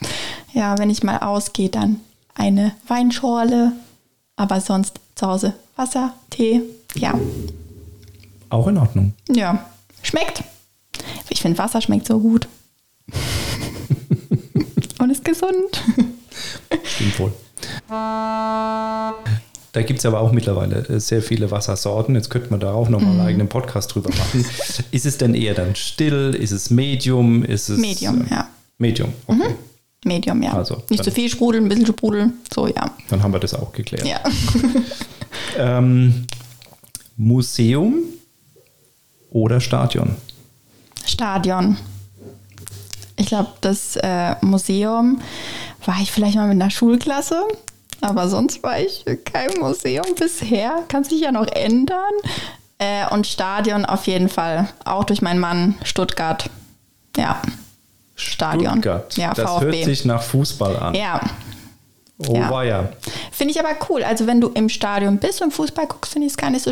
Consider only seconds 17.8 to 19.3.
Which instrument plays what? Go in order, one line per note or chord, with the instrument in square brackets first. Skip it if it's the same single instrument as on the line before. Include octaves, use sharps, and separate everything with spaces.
[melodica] A3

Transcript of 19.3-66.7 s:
Da gibt es aber auch mittlerweile äh, sehr viele Wassersorten. Jetzt könnte man da auch nochmal Mhm. einen eigenen Podcast drüber machen. ist es denn eher dann still? Ist es Medium? Ist es, Medium, äh, ja. Mhm. Medium, okay. Medium, ja. Also, Nicht zu viel sprudeln, ein bisschen sprudeln. So, ja. Dann haben wir das auch geklärt. Ja. Ähm, Museum oder Stadion? Stadion. Ich glaube, das äh, Museum war ich vielleicht mal mit einer Schulklasse, aber sonst war ich kein Museum bisher. Kann sich ja noch ändern. Äh, und Stadion auf jeden Fall. Auch durch meinen Mann Stuttgart. Ja. Stadion. Stuttgart. Ja, das VfB. hört sich nach Fußball an. ja. Oh ja. weia. Finde ich aber cool. Also wenn du im Stadion bist und Fußball guckst, finde ich es gar nicht so